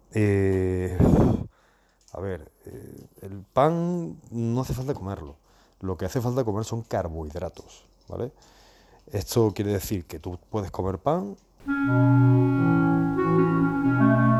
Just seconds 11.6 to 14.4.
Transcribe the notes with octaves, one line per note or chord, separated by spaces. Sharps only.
C#4
B2
A2 E3
A2 E3 F#4
C#4
C#4
B2 C#4
A3
A3